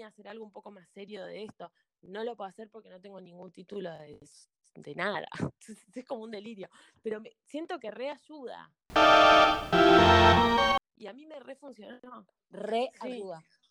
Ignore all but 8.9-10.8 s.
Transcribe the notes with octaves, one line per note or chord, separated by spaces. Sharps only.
D#4 A4 D5 E5 F5 G5
F3 E4 G4
F2 A3 A#4 E5 G5
A#3
C#5 G5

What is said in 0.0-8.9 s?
hacer algo un poco más serio de esto. No lo puedo hacer porque no tengo ningún título de, nada. es como un delirio. Pero me, siento que reayuda.